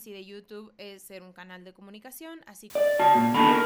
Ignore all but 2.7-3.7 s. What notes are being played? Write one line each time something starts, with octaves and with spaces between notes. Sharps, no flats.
D5
F#4 A5
A#2
D#2 B2 D3 A5 B5
A#4